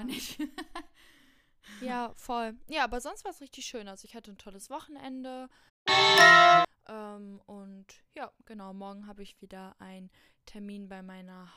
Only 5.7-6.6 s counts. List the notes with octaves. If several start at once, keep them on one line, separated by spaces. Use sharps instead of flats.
D#4 G4 A4 A5 C#6
E3 F4 E5 F5 A6 A#6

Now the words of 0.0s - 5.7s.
Ja. nicht. Ja, voll. Ja, aber sonst war es richtig schön. Also ich hatte ein tolles Wochenende.